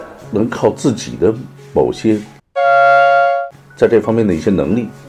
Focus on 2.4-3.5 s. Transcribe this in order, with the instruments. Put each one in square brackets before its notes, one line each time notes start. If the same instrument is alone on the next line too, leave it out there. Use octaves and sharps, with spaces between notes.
[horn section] C#5 F5